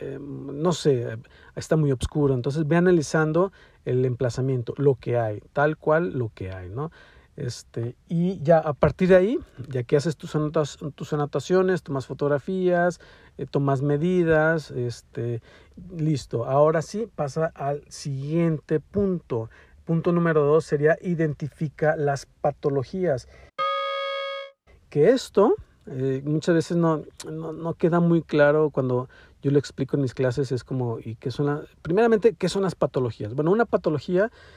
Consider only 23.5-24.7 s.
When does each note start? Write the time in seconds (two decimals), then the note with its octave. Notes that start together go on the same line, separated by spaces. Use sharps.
23.59 C#5 D#6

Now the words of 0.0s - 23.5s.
no sé, está muy oscuro. Entonces ve analizando el emplazamiento, lo que hay, tal cual lo que hay, ¿no? Este, y ya a partir de ahí, ya que haces tus, tus anotaciones, tomas fotografías, eh, tomas medidas, este, listo. Ahora sí pasa al siguiente punto. Punto número dos sería identifica las patologías.